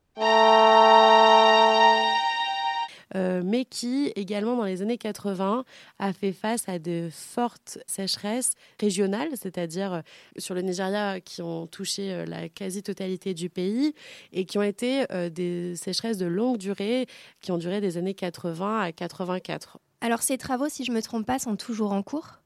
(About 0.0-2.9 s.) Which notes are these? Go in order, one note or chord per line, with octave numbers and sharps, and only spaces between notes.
A3 G5 A#5